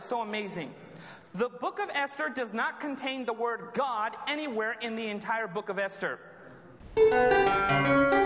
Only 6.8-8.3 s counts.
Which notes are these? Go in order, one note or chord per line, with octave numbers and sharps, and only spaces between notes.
A4
B3
G4
G3
C#3
C#4
G4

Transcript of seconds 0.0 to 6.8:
so amazing. The book of Esther does not contain the word God anywhere in the entire book of Esther.